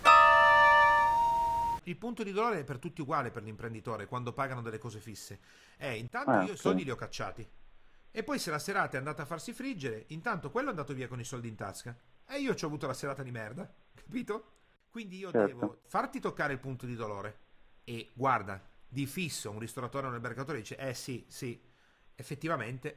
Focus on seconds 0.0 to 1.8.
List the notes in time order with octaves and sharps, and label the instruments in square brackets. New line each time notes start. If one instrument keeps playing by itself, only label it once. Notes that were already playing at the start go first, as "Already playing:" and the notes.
[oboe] D5 [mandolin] E5 D#6 [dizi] A#5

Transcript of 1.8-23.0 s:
Il punto di dolore è per tutti uguale per l'imprenditore quando pagano delle cose fisse. Eh, intanto ah, io i soldi li ho cacciati. E poi se la serata è andata a farsi friggere, intanto quello è andato via con i soldi in tasca. E io ci ho avuto la serata di merda, capito? Quindi io certo. devo farti toccare il punto di dolore. E guarda, di fisso un ristoratore o un albergatore dice, eh sì, sì, effettivamente.